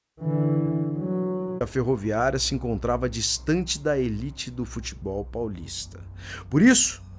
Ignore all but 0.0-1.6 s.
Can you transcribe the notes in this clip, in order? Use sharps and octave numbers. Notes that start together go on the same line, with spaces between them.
D3 E3
F#3